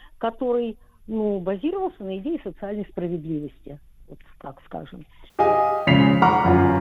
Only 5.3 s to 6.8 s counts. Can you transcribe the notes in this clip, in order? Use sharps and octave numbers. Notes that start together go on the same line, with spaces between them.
G4 G#4 D#5 F5 G5 G#5
A#1 C#3 G#3 B6 C7 F7
F#5 A#5 B5 C#6 D6 F6
G1 F#2 F4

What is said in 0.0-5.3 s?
который ну, базировался на идее социальной справедливости, вот так скажем.